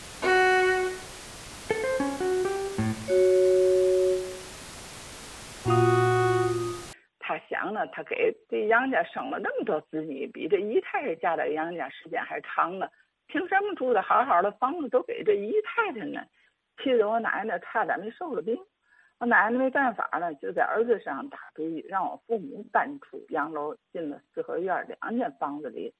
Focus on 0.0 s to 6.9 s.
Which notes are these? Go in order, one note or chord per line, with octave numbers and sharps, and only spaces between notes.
F#4
A4
C5
C#4
F#4
G4
A2
F#4 C#5
A#2 F4 F#4 D#6